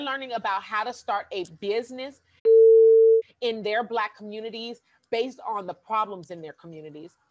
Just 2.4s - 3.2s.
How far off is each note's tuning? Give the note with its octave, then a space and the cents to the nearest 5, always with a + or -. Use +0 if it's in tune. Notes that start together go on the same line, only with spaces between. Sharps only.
A4 +35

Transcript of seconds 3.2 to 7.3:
in their Black communities based on the problems in their communities.